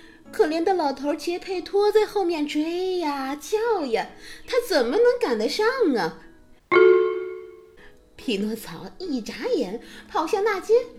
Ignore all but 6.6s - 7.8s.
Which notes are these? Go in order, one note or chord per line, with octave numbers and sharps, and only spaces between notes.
F4 F#4 A4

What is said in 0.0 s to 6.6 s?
可怜的老头杰佩托在后面追呀叫呀，他怎么能赶得上啊？